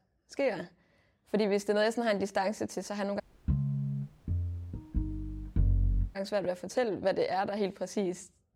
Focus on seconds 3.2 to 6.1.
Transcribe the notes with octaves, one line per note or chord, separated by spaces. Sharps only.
C#3 G#3
F2
D#4
G1 D#4
F#1 F2